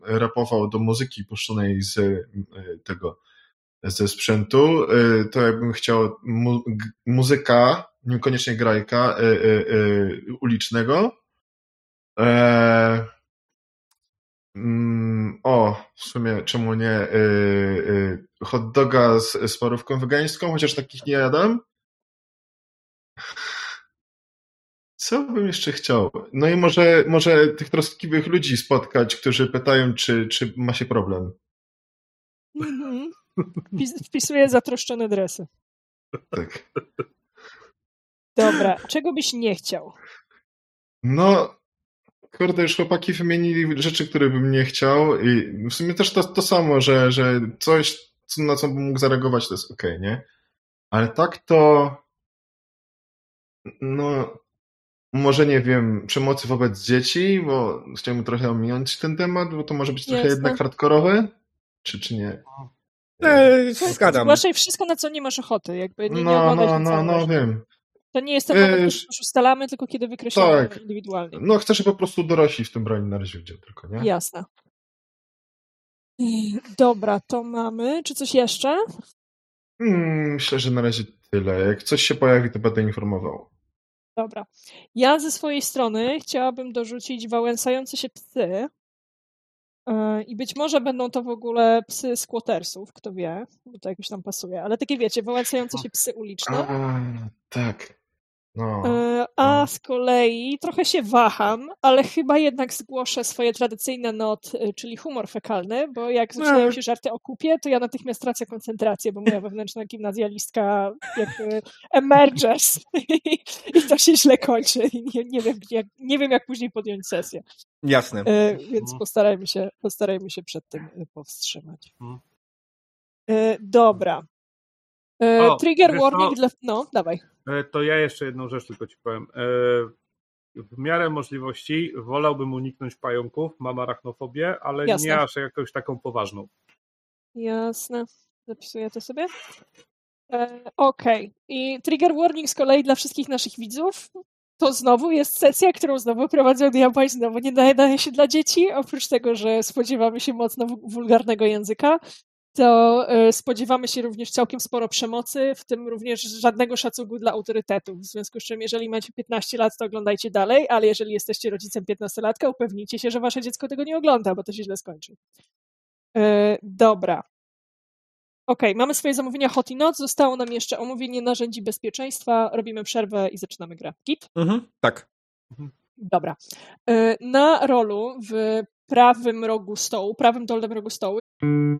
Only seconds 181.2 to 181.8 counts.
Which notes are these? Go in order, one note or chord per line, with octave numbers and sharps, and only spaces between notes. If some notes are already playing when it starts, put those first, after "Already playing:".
D3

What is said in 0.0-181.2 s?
rapował do muzyki puszczonej z tego, ze sprzętu, to jakbym chciał mu muzyka, niekoniecznie grajka ulicznego. Mm, o, w sumie czemu nie? Yy, yy, hot doga z, z parówką wegańską, chociaż takich nie jadam. Co bym jeszcze chciał? No i może, może tych troskliwych ludzi spotkać, którzy pytają, czy, czy ma się problem. Mhm. Wpisuję zatroszczone dresy. Tak. Dobra, czego byś nie chciał? No, kurde, już chłopaki wymienili rzeczy, które bym nie chciał i w sumie też to, to samo, że, że coś, na co bym mógł zareagować, to jest okej, okay, nie? Ale tak to no może nie wiem, przemocy wobec dzieci, bo chciałbym trochę ominąć ten temat, bo to może być trochę jednak hardkorowe, czy, czy nie? E, zgadzam. Zgłaszaj wszystko, na co nie masz ochoty. Jakby nie, no, nie no, no, no, wiem. To nie jest ten moment, Wiesz, już ustalamy, tylko kiedy wykreślamy tak. indywidualnie. No chcę, żeby po prostu dorośli w tym broni na razie tylko, nie? Jasne. Dobra, to mamy. Czy coś jeszcze? Hmm, myślę, że na razie tyle. Jak coś się pojawi, to będę informował. Dobra. Ja ze swojej strony chciałabym dorzucić wałęsające się psy. E, I być może będą to w ogóle psy squattersów, kto wie, bo to jakoś tam pasuje, ale takie wiecie, wałęsające się psy uliczne. A, tak. No. E, a no. z kolei trochę się waham, ale chyba jednak zgłoszę swoje tradycyjne not, e, czyli humor fekalny, bo jak zaczynają no. się żarty o kupie, to ja natychmiast tracę koncentrację, bo moja wewnętrzna gimnazjalistka jakby emerges i to się źle kończy nie, nie, wiem, jak, nie wiem jak później podjąć sesję. Jasne. E, więc postarajmy się, postarajmy się przed tym powstrzymać. Hmm. Dobra. O, trigger warning dla... No, dawaj. E, to ja jeszcze jedną rzecz tylko ci powiem. E, w miarę możliwości wolałbym uniknąć pająków, mam arachnofobię, ale Jasne. nie aż jakąś taką poważną. Jasne. Zapisuję to sobie. E, Okej. Okay. I trigger warning z kolei dla wszystkich naszych widzów. To znowu jest sesja, którą znowu prowadzą diabła i znowu nie nadaje się dla dzieci. Oprócz tego, że spodziewamy się mocno wulgarnego języka, to e, spodziewamy się również całkiem sporo przemocy, w tym również żadnego szacunku dla autorytetów. W związku z czym, jeżeli macie 15 lat, to oglądajcie dalej, ale jeżeli jesteście rodzicem 15-latka, upewnijcie się, że wasze dziecko tego nie ogląda, bo to się źle skończy. Yy, dobra. Ok, mamy swoje zamówienia Hot i Noc. Zostało nam jeszcze omówienie narzędzi bezpieczeństwa. Robimy przerwę i zaczynamy grę. Git? Mhm, tak. Dobra. Yy, na rolu w prawym rogu stołu, prawym dolnym rogu stołu